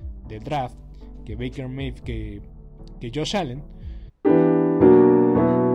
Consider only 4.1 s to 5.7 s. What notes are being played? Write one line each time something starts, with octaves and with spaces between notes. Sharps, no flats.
E3 B3 D4 G4
B2 F#3 A#3 D4 F#4
B2 F#3 B3 E4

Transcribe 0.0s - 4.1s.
de draft, que Baker Mayfield, que, Josh Allen,